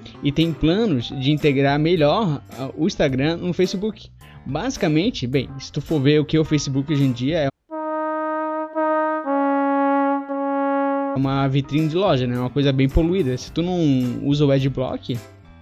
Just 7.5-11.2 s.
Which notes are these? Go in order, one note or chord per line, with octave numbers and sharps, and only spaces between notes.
D#4
D#4
C#4
C#4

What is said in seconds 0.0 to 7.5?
e tem planos de integrar melhor ah, o Instagram no Facebook. Basicamente, bem, se tu for ver o que é o Facebook hoje em dia, é